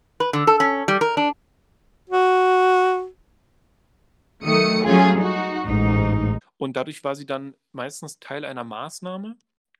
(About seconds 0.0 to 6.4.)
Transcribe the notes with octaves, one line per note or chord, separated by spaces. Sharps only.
B4
D3
A4
C#4
G3
A#4
D4
F#4
D#3 F#3 A3 D#6 C#7
F#3 G3 A3 C#4 F4 G#4
D#4 F#4
A1 G#2 D#4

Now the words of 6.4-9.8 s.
und dadurch war sie dann meistens Teil einer Maßnahme